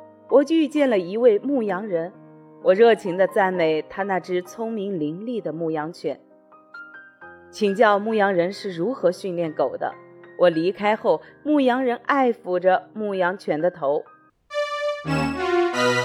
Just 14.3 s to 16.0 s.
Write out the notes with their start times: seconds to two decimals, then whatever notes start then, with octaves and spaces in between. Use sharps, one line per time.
14.50 D5
15.04 D#2 C#4 E7
15.35 F4 F#4
15.72 B2 B4 D#5 B5 F6 B6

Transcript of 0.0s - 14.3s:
我遇见了一位牧羊人，我热情地赞美他那只聪明伶俐的牧羊犬，请教牧羊人是如何训练狗的。我离开后，牧羊人爱抚着牧羊犬的头。